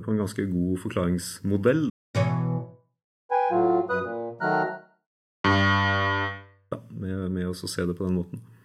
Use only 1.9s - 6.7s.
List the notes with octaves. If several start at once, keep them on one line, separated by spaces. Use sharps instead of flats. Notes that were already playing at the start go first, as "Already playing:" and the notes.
B2 E3 C#5
B4 G5 G#5
A2 F#3 F4
F#2 B4 D#6 F#6
A#2
D#3 F#3 A3 A#5 F6 F#6
G2